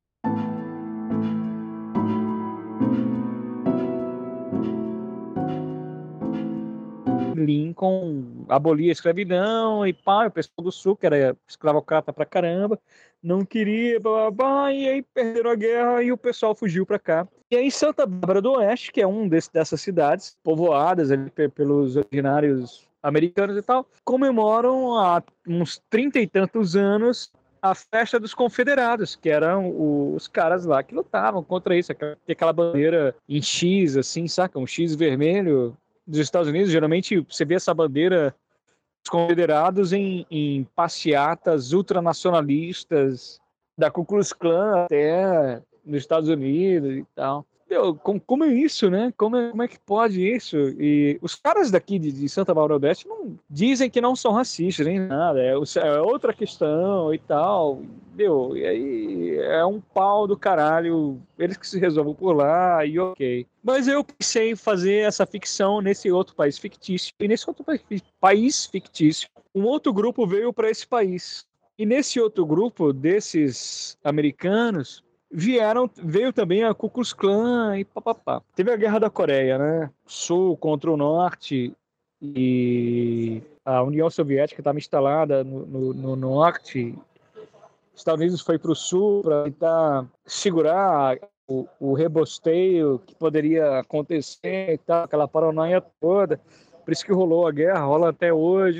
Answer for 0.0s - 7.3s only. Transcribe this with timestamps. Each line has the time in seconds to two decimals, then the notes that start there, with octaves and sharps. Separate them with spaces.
0.24 A2 E3 B3 E4 A5
1.10 A2 E3 A3 E4
1.95 A2 F#3 A3 D#4 B5
2.80 B2 A3 C4 D#4
3.65 C3 F#3 B3 E4 E5
4.50 C3 F#3 A3 E4
5.36 D#3 F#3 C4 F#5
6.21 E3 A3 C4 D#4
7.06 B2 G3 C4 E4 F#5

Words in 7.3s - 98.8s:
Lincoln abolia a escravidão e pá, o pessoal do sul, que era escravocrata pra caramba, não queria, blá, blá, blá, e aí perderam a guerra e o pessoal fugiu para cá. E aí Santa Bárbara do Oeste, que é um dessas cidades povoadas ali pelos originários americanos e tal, comemoram há uns trinta e tantos anos a festa dos confederados, que eram os caras lá que lutavam contra isso, aquela bandeira em X, assim, saca? Um X vermelho dos Estados Unidos. Geralmente você vê essa bandeira dos confederados em, em passeatas ultranacionalistas da Ku Klux Klan até nos Estados Unidos e tal. Meu, como, como, é isso, né? Como é, como é que pode isso? E os caras daqui de, de Santa Maura do Oeste não dizem que não são racistas nem nada, é, é, outra questão e tal. Meu, e aí é um pau do caralho, eles que se resolvam por lá e ok. Mas eu pensei em fazer essa ficção nesse outro país fictício. E nesse outro país fictício, um outro grupo veio para esse país. E nesse outro grupo desses americanos, vieram, veio também a Ku Klux Klan e papapá. Teve a Guerra da Coreia, né? Sul contra o Norte e a União Soviética estava instalada no, no, no Norte. Os Estados Unidos foi para o Sul para tentar segurar o, o, rebosteio que poderia acontecer e tal, aquela paranoia toda. Por isso que rolou a guerra, rola até hoje,